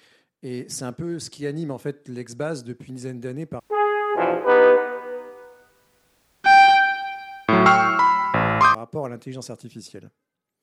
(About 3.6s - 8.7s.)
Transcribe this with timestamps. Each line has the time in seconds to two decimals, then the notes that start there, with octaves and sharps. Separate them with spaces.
3.71 G#4
4.15 E2 G2 B2 E3 F3
4.45 B3 D#4 G4 B4
6.46 G5
7.48 A2 F#3
7.66 G5 C#6 E6 F6 C7
7.99 B5
8.34 A1
8.61 C6 D6 D#6 G6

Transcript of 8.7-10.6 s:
rapport à l'intelligence artificielle.